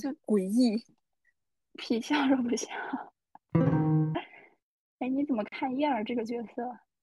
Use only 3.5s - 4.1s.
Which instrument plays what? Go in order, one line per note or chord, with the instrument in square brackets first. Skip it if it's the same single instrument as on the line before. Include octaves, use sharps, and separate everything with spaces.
[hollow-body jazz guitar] E3
C4
C#3
D#3